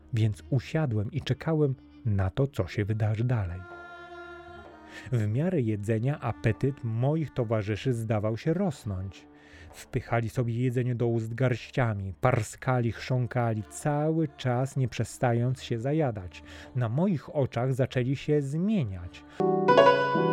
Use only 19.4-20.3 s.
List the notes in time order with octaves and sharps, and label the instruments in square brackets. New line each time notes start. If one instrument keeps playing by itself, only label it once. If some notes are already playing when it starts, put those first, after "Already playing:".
Already playing: [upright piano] E3 G3 D4 F#4
[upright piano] C#3 [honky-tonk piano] B4
[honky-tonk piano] C#5
B4
[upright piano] E3 G3 D4 F#4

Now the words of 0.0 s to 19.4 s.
więc usiadłem i czekałem na to, co się wydarzy dalej. W miarę jedzenia apetyt moich towarzyszy zdawał się rosnąć. Wpychali sobie jedzenie do ust garściami, parskali, chrząkali, cały czas nie przestając się zajadać. Na moich oczach zaczęli się zmieniać.